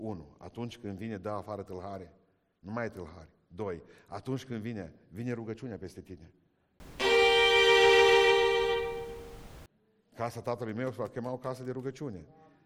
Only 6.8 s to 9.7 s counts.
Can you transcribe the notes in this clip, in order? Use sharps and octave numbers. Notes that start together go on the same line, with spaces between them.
G4 A#4